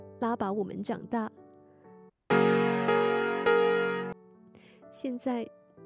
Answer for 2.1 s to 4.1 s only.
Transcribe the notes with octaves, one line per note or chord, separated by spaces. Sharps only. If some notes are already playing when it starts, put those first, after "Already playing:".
C#3 F#3 A#3 G#4 A#4
G#4 A#4
G#4 A#4